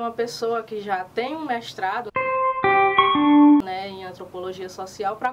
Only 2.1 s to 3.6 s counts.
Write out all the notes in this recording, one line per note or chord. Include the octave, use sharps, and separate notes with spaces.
C5
G4
C#6
D4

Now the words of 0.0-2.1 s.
uma pessoa que já tem um mestrado